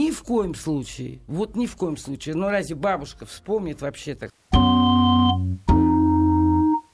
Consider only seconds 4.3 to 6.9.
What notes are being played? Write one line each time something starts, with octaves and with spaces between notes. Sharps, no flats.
F#2 B3 C6
F2 D#4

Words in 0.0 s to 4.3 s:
Ни в коем случае. Вот ни в коем случае. Но разве бабушка вспомнит вообще так?